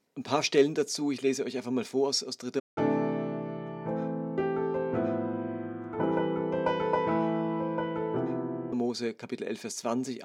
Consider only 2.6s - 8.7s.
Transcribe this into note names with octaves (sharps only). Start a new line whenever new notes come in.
C3 E3 A3 D4 A4
E3 A3 C4
G4
A4
C5
A2 F3 B3 E4
A4
E3 G3 C4 E4 B4
A4
B4
A4
C5
B4
A4
B4
E3 A3 E4
C5
B4
A4
C3 F3 B3 E4 G4